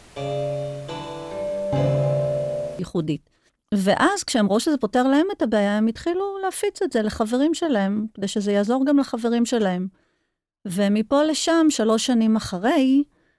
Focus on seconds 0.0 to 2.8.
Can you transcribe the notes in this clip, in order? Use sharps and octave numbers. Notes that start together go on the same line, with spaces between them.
C#3 D5
D3 E3
G3 D5
D#2 C#3 E3 C4 C5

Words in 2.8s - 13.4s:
ייחודית. ואז כשהם ראו שזה פותר להם את הבעיה, הם התחילו להפיץ את זה לחברים שלהם, כדי שזה יעזור גם לחברים שלהם. ומפה לשם, שלוש שנים אחרי,